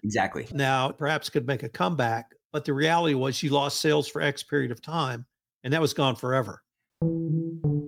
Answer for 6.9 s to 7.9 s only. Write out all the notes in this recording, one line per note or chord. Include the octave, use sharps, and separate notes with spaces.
E3
D3
E3
D3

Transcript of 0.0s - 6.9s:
Exactly. Now, perhaps could make a comeback, but the reality was you lost sales for X period of time and that was gone forever.